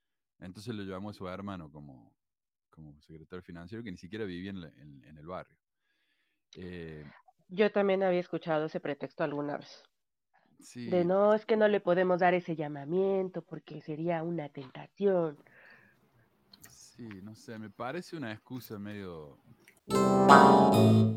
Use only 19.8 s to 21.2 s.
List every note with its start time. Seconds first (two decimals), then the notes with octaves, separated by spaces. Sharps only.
19.91 E2 C3 G3 A4 C5
20.29 F#2 C#3 G#3 A3 D#4
20.72 A1 A2 D#6